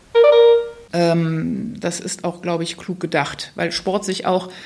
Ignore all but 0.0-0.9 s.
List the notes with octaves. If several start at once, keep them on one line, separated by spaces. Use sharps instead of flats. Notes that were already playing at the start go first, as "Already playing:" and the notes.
A#4
D5
A#4